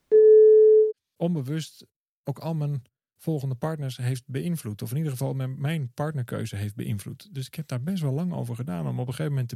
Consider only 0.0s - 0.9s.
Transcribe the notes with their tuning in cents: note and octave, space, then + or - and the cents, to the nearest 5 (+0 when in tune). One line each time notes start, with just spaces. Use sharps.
A4 -30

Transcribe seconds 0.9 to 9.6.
onbewust ook al mijn volgende partners heeft beïnvloed. Of in ieder geval mijn partnerkeuze heeft beïnvloed. Dus ik heb daar best wel lang over gedaan om op een gegeven moment te